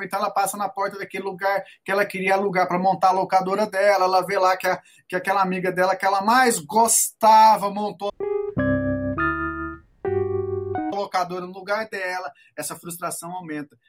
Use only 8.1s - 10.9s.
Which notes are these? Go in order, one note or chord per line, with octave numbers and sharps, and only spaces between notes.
G4 G#4
C2 G2 C4 D5 G#6
D2 E4 D#6 F6 A6
G2 F#4 G4
D#4 F#5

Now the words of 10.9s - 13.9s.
a locadora no lugar dela, essa frustração aumenta.